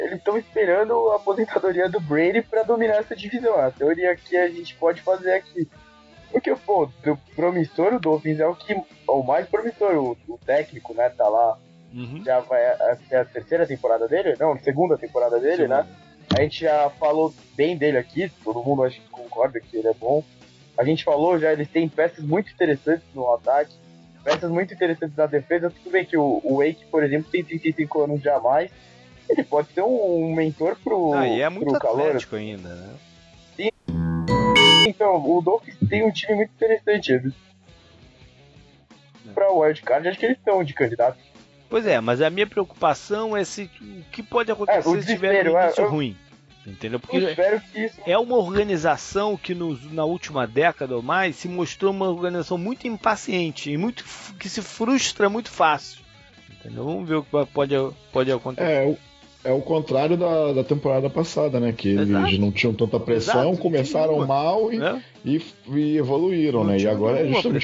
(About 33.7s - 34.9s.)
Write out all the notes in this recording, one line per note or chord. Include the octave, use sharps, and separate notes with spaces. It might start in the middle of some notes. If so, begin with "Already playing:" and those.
E2
B1 A2 C#3 B4 B5
E3 D4 G#4 A#5 C#7 F#7